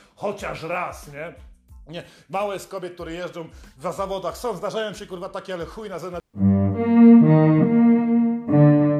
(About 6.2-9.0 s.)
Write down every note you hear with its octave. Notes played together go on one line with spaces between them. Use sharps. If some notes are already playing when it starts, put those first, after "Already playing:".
G2
A#3
D#3
A#3
D3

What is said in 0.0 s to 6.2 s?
Chociaż raz, nie? Nie, małe z kobiet, które jeżdżą w zawodach. Są, zdarzają się kurwa takie, ale chuj na zenę